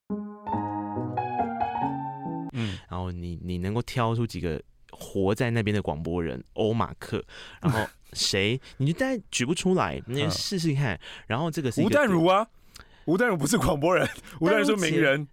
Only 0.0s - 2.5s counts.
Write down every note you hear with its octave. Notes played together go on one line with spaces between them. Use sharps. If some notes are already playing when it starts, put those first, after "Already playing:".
G#3
A5
G#2 G#5 A#5
B2
F#5 G#5
A#3 F5 G5
F#5 G#5
A#5
C#3 G5 A5
E3